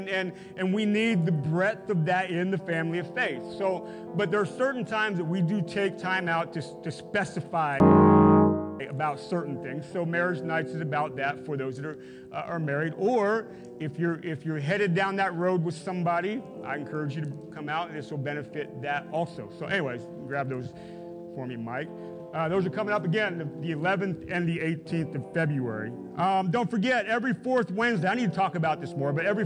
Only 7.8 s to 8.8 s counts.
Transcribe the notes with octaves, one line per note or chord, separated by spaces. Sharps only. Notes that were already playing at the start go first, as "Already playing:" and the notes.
Already playing: F#2 D#3 G#3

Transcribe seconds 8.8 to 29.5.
about certain things. So marriage nights is about that for those that are, uh, are married. Or if you're, if you're headed down that road with somebody, I encourage you to come out, and this will benefit that also. So anyways, grab those for me, Mike. Uh, those are coming up again the 11th and the 18th of February. Um, don't forget, every fourth Wednesday, I need to talk about this more, but every